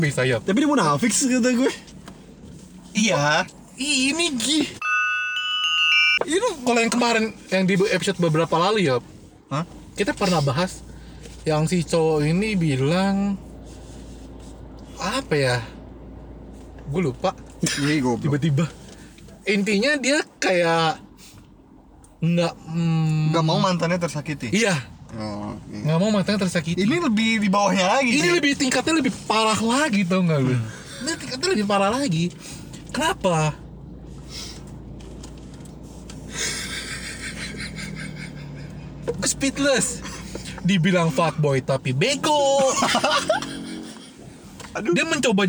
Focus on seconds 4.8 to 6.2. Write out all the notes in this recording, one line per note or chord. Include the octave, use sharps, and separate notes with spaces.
D#6 F#6 E7
F#7
F#7
F7
E7
D7